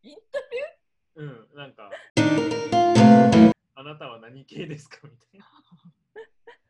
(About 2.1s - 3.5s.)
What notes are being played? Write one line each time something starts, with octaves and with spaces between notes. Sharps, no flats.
D#3 D4 D#4
A#4
A#4
F4
C3 A3 A#3 A4 B4 F5
F#2 E3 A3 A#3 C#4